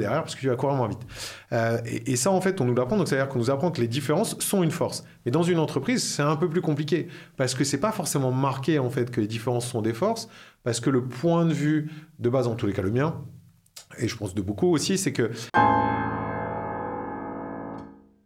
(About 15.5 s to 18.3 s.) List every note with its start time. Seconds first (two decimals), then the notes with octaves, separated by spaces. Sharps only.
15.54 E1 A1 G#5 A5 C6 G6